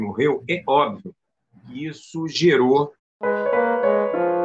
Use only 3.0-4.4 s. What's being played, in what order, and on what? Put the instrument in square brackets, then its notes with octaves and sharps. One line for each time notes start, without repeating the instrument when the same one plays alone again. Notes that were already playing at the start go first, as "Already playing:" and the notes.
[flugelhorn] G#3 [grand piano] B4
[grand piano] C#5
[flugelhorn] A#3 [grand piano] B4
[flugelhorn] G#3 [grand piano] C#5
[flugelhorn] F3 [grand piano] F4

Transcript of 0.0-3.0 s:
morreu, é óbvio que isso gerou